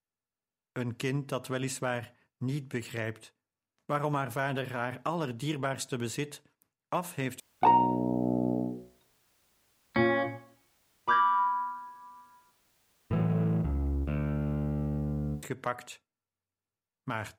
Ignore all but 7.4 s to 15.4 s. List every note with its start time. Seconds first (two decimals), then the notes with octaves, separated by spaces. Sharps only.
7.63 B1 F#5 A5 A#5
9.96 A#2 C#4
11.07 B5 D6 F6 G6 G#6 A#6
13.11 A2 E3 F#3
13.64 C#2
14.07 D2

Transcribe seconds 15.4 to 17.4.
gepakt, maar